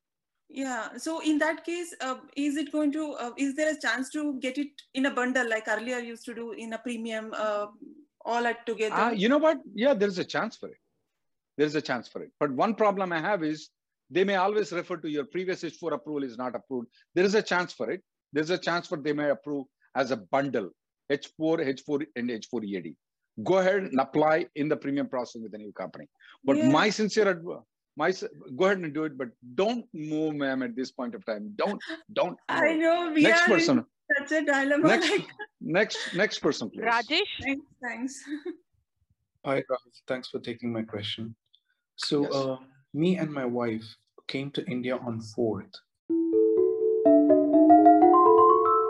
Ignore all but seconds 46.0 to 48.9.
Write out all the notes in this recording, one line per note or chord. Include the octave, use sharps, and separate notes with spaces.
E4
A4
F#4
A4
D4 E5
F#4 D#5
D#4 E5
F5
G#4
F5
F4 F#5
C6
A4 B5
C6
F#4 C#6
E6
A4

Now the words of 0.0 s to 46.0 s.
Yeah. So in that case, uh, is it going to? Uh, is there a chance to get it in a bundle like earlier used to do in a premium, uh, all at together? Ah, you know what? Yeah, there's a chance for it. There's a chance for it. But one problem I have is they may always refer to your previous H4 approval is not approved. There is a chance for it. There's a chance for they may approve as a bundle H4, H4, and H4 EAD. Go ahead and apply in the premium process with a new company. But Yeah. my sincere advice, my go ahead and do it, but don't move, ma'am, at this point of time. Don't, don't. I know we Next are person. in such a dilemma. Next, Like, next, next person, please. Rajesh, thanks, thanks. Hi, Rahul. Thanks for taking my question. So, Yes. uh, me and my wife came to India on 4th.